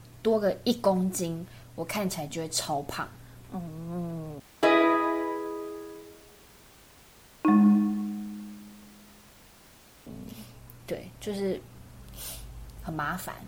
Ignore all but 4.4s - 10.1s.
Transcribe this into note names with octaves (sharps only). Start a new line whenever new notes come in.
E4 G#4 B4 D#5
G#3 D#4